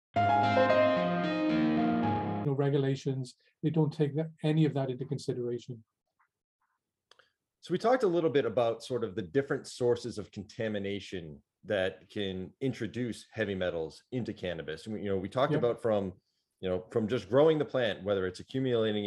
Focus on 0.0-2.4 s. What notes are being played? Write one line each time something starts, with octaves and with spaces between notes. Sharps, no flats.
G#2 F5
G#5
C4 F5
C5
C4 D#5
F3
D#4
A#3
F3 F5
G#2 G#5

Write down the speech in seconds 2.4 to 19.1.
know, regulations they don't take that, any of that into consideration. So we talked a little bit about sort of the different sources of contamination that can introduce heavy metals into cannabis. We, you know, we talked Yep. about from, you know, from just growing the plant, whether it's accumulating